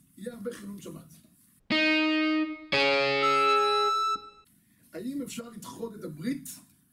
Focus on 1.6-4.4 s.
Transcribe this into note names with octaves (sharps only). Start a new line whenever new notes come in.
D#4
G#4 C#5
E6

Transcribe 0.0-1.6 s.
יהיה הרבה חילול שבת.